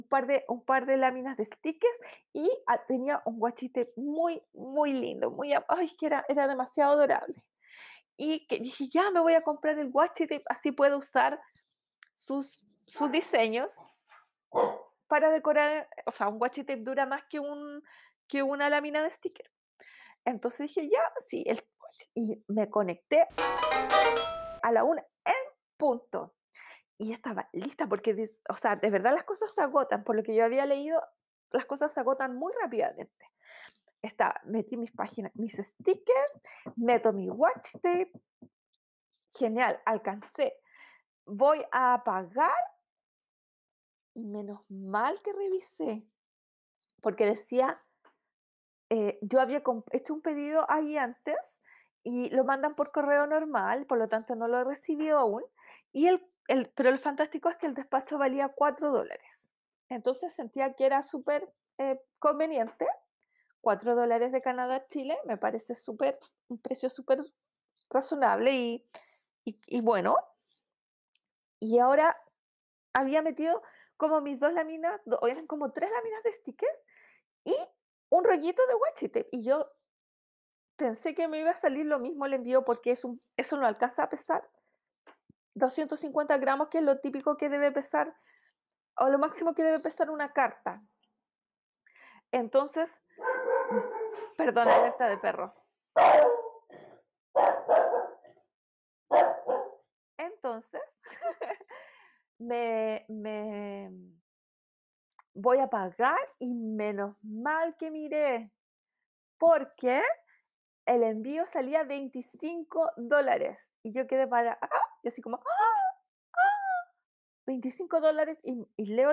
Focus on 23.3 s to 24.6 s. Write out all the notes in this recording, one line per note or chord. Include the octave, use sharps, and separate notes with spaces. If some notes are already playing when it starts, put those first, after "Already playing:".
E3 F#3 C#4
D#5 B5
C4 G#4 A4
C#3 E3 G4 D#5
C4 A#4
E5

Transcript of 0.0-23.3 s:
par de, un par de láminas de stickers y ah, tenía un guachite muy, muy lindo, muy, ay, que era, era demasiado adorable. Y que dije, ya, me voy a comprar el guachite, así puedo usar sus, sus diseños para decorar, o sea, un washi dura más que, un, que una lámina de sticker. Entonces dije, ya, sí, el, y me conecté